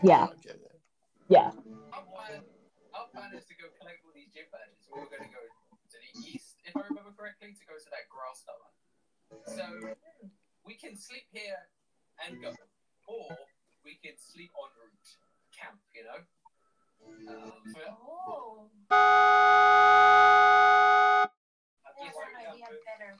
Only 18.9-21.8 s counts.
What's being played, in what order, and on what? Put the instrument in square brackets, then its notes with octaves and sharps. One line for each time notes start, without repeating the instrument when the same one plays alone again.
[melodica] G#4 F#5